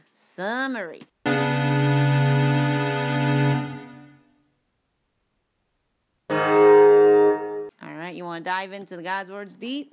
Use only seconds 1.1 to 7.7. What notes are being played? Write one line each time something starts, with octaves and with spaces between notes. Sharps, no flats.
C#3 B3 D4
G#2 D#3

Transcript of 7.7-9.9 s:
All right, you want to dive into the God's words deep?